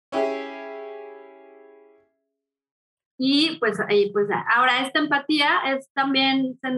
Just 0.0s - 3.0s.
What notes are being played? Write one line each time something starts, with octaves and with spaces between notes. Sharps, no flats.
C#4 E4 G4 G#4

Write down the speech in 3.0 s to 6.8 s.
Y pues, ahí, pues ahora esta empatía es también,